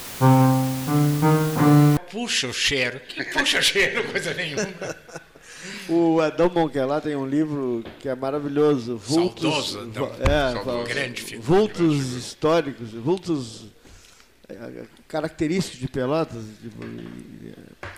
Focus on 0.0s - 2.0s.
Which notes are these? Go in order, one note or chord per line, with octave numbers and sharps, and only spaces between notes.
C3
D3
D#3
D3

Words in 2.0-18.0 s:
puxa o cheiro. Que puxa cheiro, coisa nenhuma. O Adão Monquelá tem um livro que é maravilhoso. Vultos, Saudoso, vo- é, Grande figura, vultos históricos, vultos é, característicos de Pelotas. tipo, e,